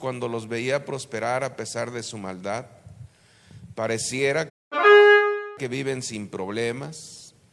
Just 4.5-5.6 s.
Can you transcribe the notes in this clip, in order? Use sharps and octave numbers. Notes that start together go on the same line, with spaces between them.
D4
F4
G#4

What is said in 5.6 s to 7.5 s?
que viven sin problemas,